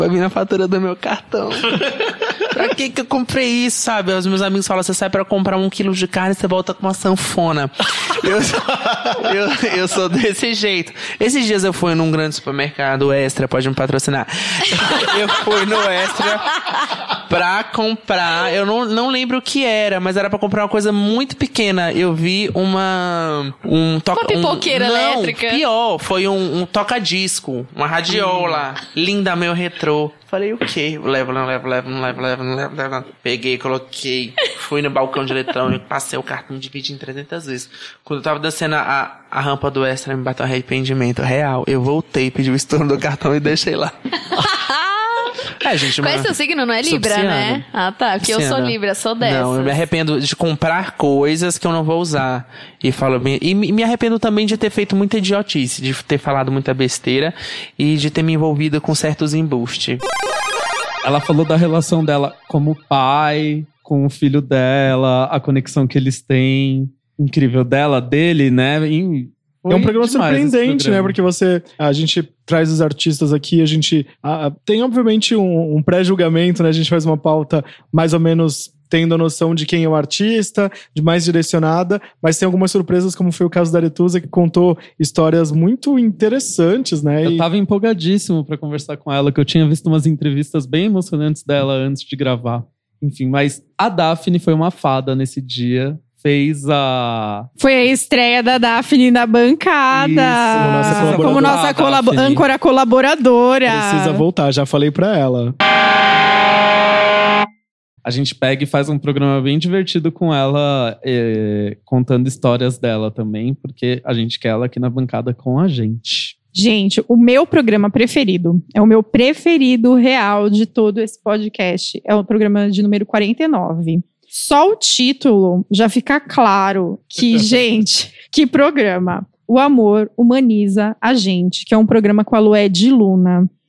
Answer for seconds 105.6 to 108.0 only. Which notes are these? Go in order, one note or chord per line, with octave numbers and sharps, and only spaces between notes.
G#3 G4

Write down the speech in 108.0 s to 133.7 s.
A gente pega e faz um programa bem divertido com ela, eh, contando histórias dela também, porque a gente quer ela aqui na bancada com a gente. Gente, o meu programa preferido, é o meu preferido real de todo esse podcast, é o programa de número 49. Só o título já fica claro que, gente, que programa. O Amor Humaniza a Gente, que é um programa com a Lued Luna.